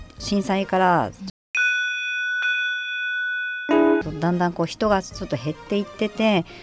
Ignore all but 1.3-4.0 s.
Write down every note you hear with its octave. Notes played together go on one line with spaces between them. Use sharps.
F#6 D#7
F#6 D#7
D4 E4 G#4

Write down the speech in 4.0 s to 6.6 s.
だんだんこう人がちょっと減っていってて